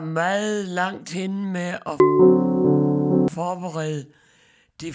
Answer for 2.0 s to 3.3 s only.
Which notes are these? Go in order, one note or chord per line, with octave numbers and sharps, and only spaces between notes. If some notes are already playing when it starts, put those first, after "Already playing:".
Already playing: D3 F#4
F#3 C4
D3
F#3 C4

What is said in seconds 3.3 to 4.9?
forberede det